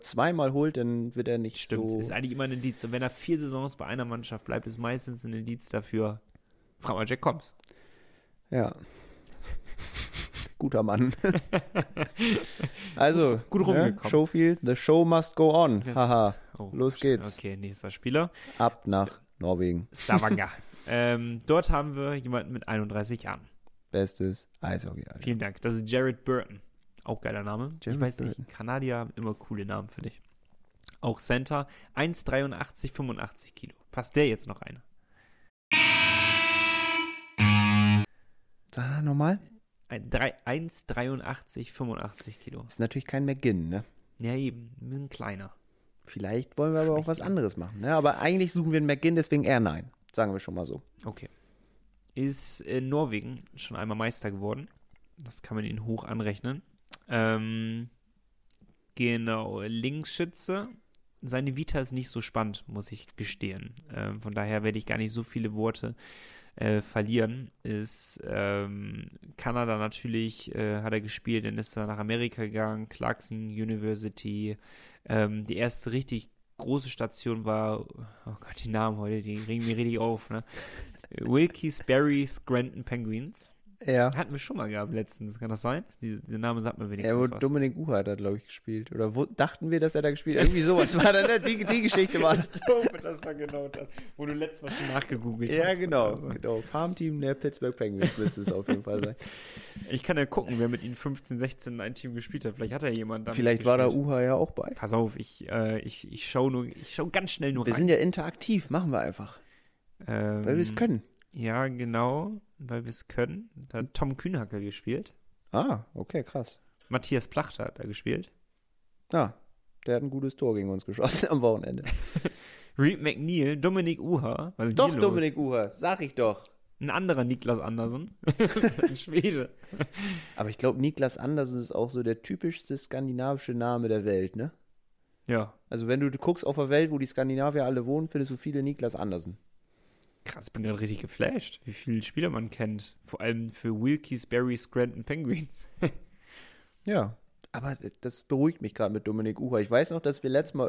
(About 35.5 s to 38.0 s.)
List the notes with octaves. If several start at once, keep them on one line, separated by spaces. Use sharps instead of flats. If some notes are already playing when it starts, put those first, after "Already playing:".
D#4 E4
G#2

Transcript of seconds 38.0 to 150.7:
Sag mal nochmal. Ein drei- 1,83, 85 Kilo. Ist natürlich kein McGinn, ne? Ja, eben. Ein bisschen kleiner. Vielleicht wollen wir aber auch was anderes machen, ne? Aber eigentlich suchen wir einen McGinn, deswegen eher nein. Sagen wir schon mal so. Okay. Ist in Norwegen schon einmal Meister geworden. Das kann man ihn hoch anrechnen. Ähm, genau, Linksschütze. Seine Vita ist nicht so spannend, muss ich gestehen. Ähm, von daher werde ich gar nicht so viele Worte äh, verlieren. Ist ähm, Kanada natürlich, äh, hat er gespielt, dann ist er nach Amerika gegangen, Clarkson University. Ähm, die erste richtig große Station war, oh Gott, die Namen heute, die regen mir richtig auf, ne? Wilkes Barry Scranton Penguins. Ja. Hatten wir schon mal gehabt letztens, kann das sein? Die, der Name sagt mir Ja, wenigstens wo was. Dominik Uha hat da, glaube ich, gespielt. Oder wo dachten wir, dass er da gespielt hat? Irgendwie sowas war dann, ne? die, die Geschichte war. Ich glaube, das war genau das, wo du letztes Mal schon nachgegoogelt Ja, hast. genau, Also, genau. Farmteam der Pittsburgh Penguins müsste es auf jeden Fall sein. ich kann ja gucken, wer mit ihnen 15, 16 in ein Team gespielt hat. Vielleicht hat er jemand dann Vielleicht war da. Uha ja auch bei. Pass auf, ich, äh, ich, ich schau nur, ich schau ganz schnell nur Wir rein. sind ja interaktiv, machen wir einfach. ähm, Weil wir es können. Ja, genau, weil wir es können. Da hat Tom Kühnhacker gespielt. Ah, okay, krass. Matthias Plachter hat da gespielt. Ah, der hat ein gutes Tor gegen uns geschossen am Wochenende. Reed McNeil, Dominik Uha. Was ist doch? Dominik Uha, sag ich doch. Ein anderer Niklas Andersen. ein Schwede. Aber ich glaube, Niklas Andersen ist auch so der typischste skandinavische Name der Welt, ne? Ja, Also wenn du guckst auf der Welt, wo die Skandinavier alle wohnen, findest du viele Niklas Andersen. Krass, ich bin gerade richtig geflasht, wie viele Spieler man kennt. Vor allem für Wilkes Barry Scranton Penguins. Ja. Aber das beruhigt mich gerade mit Dominik Uha. Ich weiß noch, dass wir letztes Mal